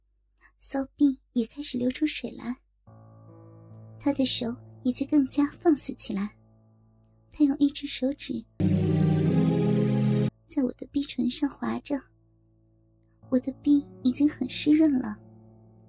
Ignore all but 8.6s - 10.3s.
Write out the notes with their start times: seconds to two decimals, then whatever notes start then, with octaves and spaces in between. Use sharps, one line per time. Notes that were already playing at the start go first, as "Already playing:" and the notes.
Already playing: G2 D#3 F#3
8.80 G4
9.18 C3 E3 G#3 C4 G#4
9.93 G#4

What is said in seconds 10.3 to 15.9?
在我的臂唇上划着，我的臂已经很湿润了。